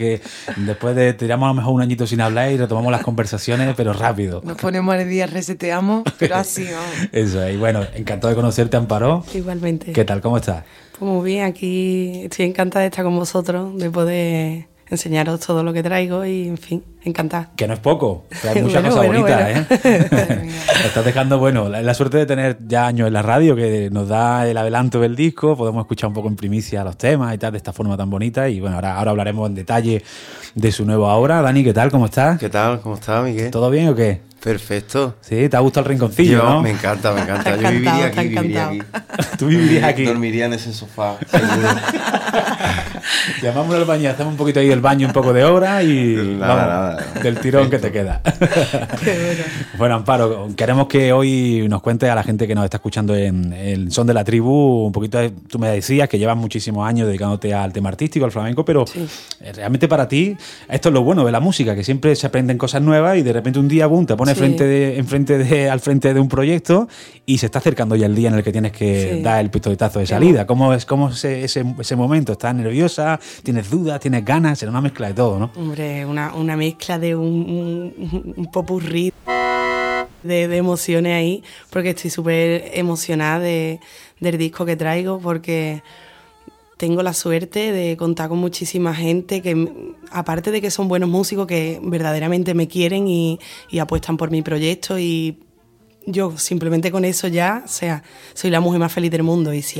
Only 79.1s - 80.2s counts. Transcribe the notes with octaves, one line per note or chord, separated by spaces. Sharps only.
B3 F#4 E5 B5 C6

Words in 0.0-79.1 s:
que después de, te llamo a lo mejor un añito sin hablar y retomamos las conversaciones, pero rápido. Nos ponemos al día, reseteamos, pero así, vamos. Eso es. Y bueno, encantado de conocerte, Amparo. Igualmente. ¿Qué tal? ¿Cómo estás? Pues muy bien, aquí estoy encantada de estar con vosotros, de poder enseñaros todo lo que traigo y, en fin, encantada. Que no es poco, hay muchas Bueno, cosas bueno, bonitas, bueno. ¿eh? Lo estás dejando bueno. La, la suerte de tener ya años en la radio que nos da el adelanto del disco, podemos escuchar un poco en primicia los temas y tal, de esta forma tan bonita. Y bueno, ahora, ahora hablaremos en detalle de su nueva obra. Dani, ¿qué tal? ¿Cómo estás? ¿Qué tal? ¿Cómo estás, Miguel? ¿Todo bien o qué? Perfecto. Sí, ¿te ha gustado el rinconcillo, Yo, no? me encanta, me encanta. Yo viviría aquí, viviría aquí. Tú vivirías aquí. Dormiría en ese sofá, seguro. Llamamos al baño, hacemos un poquito ahí el baño, un poco de obra y Nada, vamos, nada. del tirón que te queda. bueno. Amparo, queremos que hoy nos cuentes a la gente que nos está escuchando en el Son de la Tribu, un poquito, de- tú me decías que llevas muchísimos años dedicándote al tema artístico, al flamenco, pero eh, realmente para ti esto es lo bueno de la música, que siempre se aprenden cosas nuevas y de repente un día, boom, te pones Sí. frente de, enfrente de, al frente de un proyecto y se está acercando ya el día en el que tienes que Sí. dar el pistoletazo de salida. ¿Cómo es, cómo es ese, ese, momento? ¿Estás nerviosa? ¿Tienes dudas? ¿Tienes ganas? Será una mezcla de todo, ¿no? Hombre, una, una mezcla de un, un, un popurrí